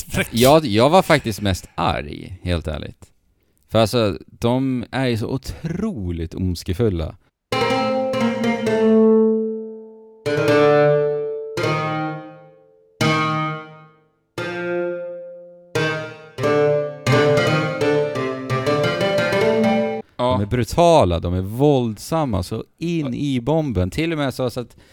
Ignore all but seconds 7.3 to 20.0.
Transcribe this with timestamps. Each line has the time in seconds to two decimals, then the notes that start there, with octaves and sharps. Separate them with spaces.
7.52 C4
7.61 A#3
7.70 C4
8.13 C4
8.21 A#3
8.44 A#3
8.66 A3
10.26 D3
10.37 D#3
10.48 D3
11.57 F3
11.63 D#3
13.01 D#3
14.38 F3
15.75 D#3
16.38 C3
16.43 D3
17.07 C3
17.12 D3
17.37 F3
17.47 D#3
17.81 D3
18.15 C3
18.50 C3
18.66 D3
18.84 F3
19.01 G3
19.18 F3
19.32 G3
19.41 A3
19.64 G3